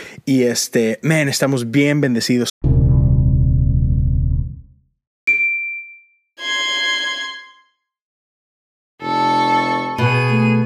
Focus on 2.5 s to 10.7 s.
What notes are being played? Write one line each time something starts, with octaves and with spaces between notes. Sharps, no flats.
D#1 C2
D7
C6 G#6
F1 A4 C#6
B2 G#4 D#7
A3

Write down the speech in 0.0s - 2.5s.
Y este, man, estamos bien bendecidos,